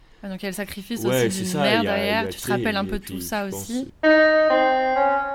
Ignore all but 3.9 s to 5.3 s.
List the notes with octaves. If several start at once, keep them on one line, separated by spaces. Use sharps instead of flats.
D#4
C4
C#4